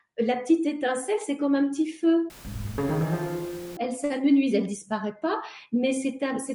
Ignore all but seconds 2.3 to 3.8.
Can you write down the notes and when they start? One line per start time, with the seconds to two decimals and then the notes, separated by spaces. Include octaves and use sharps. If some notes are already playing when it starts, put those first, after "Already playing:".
2.45 G#2
2.55 A2
2.66 A2
2.78 C#3
2.89 D#3
3.01 E3
3.12 F3